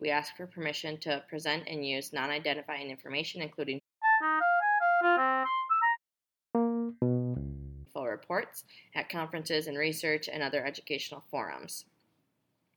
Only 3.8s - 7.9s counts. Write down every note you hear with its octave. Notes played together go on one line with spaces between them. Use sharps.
A5
D#4
F5
G#5
F5
F4
C4
C6
E6
A#5
A#3
B2
C#2